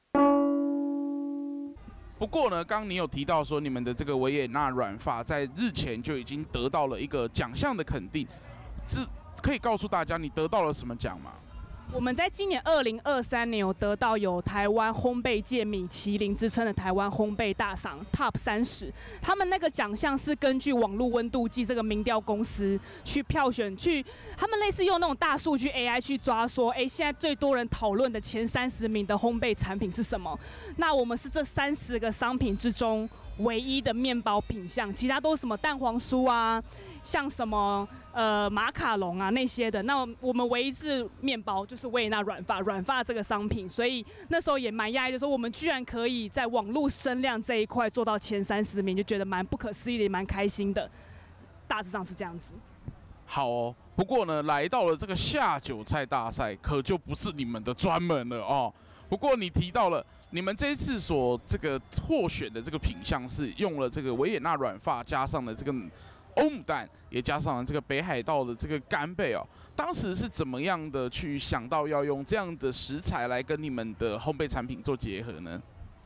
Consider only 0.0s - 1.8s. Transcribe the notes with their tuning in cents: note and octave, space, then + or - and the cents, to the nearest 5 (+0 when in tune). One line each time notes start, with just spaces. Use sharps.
C#4 +40 E4 +0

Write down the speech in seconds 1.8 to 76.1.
不过呢，刚你有提到说你们的这个维也纳软发在日前就已经得到了一个奖项的肯定，是可以告诉大家你得到了什么奖吗？我们在今年二零二三年有得到有台湾烘焙界米其林之称的台湾烘焙大赏 Top 三十，他们那个奖项是根据网络温度计这个民调公司去票选，去 他们类似用那种大数据 AI 去抓说，哎，现在最多人讨论的前三十名的烘焙产品是什么？那我们是这三十个商品之中唯一的面包品项，其他都是什么蛋黄酥啊，像什么。呃，马卡龙啊那些的，那我们唯一是面包，就是维也纳软发软发这个商品，所以那时候也蛮压抑的，说我们居然可以在网络声量这一块做到前三十名，就觉得蛮不可思议的，也蛮开心的。大致上是这样子。好哦，不过呢，来到了这个下酒菜大赛，可就不是你们的专门了哦。不过你提到了，你们这一次所这个获选的这个品项是用了这个维也纳软发加上了这个。欧姆蛋也加上了这个北海道的这个干贝哦，当时是怎么样的去想到要用这样的食材来跟你们的烘焙产品做结合呢？